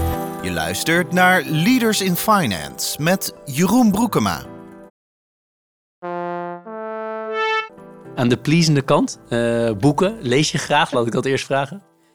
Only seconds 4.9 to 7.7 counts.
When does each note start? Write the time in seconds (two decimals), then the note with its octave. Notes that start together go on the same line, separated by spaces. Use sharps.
6.03 F3
6.67 A3
7.26 A4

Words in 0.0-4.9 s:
Je luistert naar Leaders in Finance met Jeroen Broekema.